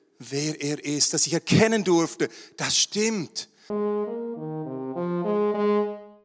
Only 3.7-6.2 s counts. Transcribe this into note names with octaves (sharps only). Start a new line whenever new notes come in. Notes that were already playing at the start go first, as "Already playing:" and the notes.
Already playing: G#3
A#3
D#3
C3
F3
G#3
G#3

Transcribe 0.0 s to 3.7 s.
wer er ist, dass ich erkennen durfte, das stimmt.